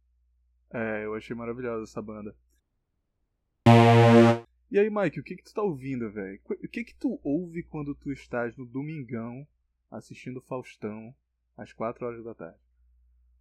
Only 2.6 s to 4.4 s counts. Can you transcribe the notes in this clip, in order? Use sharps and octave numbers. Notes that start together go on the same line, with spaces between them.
A#2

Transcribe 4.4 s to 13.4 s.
E aí, Mike, o que que tu tá ouvindo, velho? O que que tu ouve quando tu estás no domingão assistindo Faustão às 4 horas da tarde?